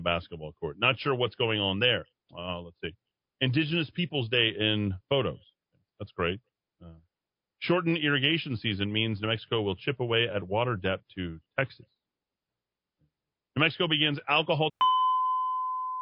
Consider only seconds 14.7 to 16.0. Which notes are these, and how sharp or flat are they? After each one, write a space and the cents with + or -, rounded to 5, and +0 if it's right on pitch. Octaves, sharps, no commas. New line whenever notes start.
C6 -45